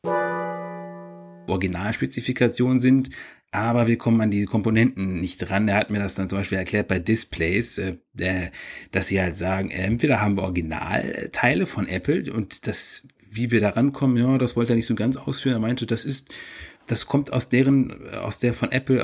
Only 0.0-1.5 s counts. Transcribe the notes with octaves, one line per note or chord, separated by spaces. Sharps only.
F3 G#4 B4 D5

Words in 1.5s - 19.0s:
Originalspezifikation sind. Aber wir kommen an die Komponenten nicht dran. Er hat mir das dann zum Beispiel erklärt bei Displays, äh, dass sie halt sagen, entweder haben wir Originalteile von Apple und das, wie wir da rankommen, ja, das wollte er nicht so ganz ausführen. Er meinte, das ist das kommt aus deren, aus der von Apple,